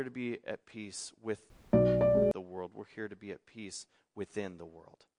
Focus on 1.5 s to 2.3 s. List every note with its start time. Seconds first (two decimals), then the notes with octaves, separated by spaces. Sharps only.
1.73 B1 D5
2.01 D5
2.15 G#3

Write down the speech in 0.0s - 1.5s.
to be at peace with